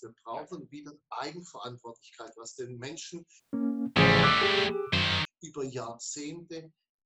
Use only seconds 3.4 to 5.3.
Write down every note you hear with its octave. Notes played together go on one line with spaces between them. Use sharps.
A#3 C#4
A1 A2 C#3 F3 G3 G#4 C5
D6 E6 F#6
G4 G#4
F#2 D#3 C5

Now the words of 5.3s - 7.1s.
über Jahrzehnte